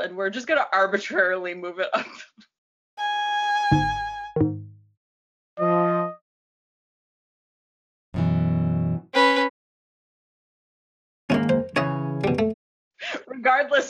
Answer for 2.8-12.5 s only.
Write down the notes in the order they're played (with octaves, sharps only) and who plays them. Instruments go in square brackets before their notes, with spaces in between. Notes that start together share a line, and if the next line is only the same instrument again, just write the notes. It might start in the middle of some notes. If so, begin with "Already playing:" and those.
[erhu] G#5
[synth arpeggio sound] G1 G#2
G#2 D#3
[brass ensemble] F3 [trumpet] D#5
[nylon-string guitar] F#2 B2 E3
[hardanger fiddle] C#4 B4
[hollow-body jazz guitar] D#2 G#2 A#3 [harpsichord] C#4 E4
[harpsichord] C5
[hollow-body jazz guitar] C#3 E3 C#4 [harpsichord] C#5 D#5 E5
[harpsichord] B2 G3
A3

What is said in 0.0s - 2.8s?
and we're just gonna arbitrarily move it up,